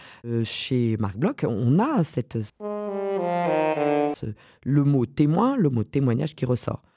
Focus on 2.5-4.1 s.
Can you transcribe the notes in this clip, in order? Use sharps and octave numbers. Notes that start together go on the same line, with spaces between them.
G#3
G3
F3
D#3
D3